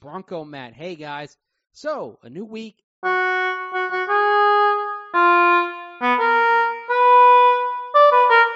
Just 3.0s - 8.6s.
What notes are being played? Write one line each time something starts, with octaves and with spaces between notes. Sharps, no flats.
F#4
F#4
F#4
G#4
F4
B3
A#4
B4
D5
B4
A#4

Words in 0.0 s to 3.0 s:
Bronco Matt. Hey guys. So, a new week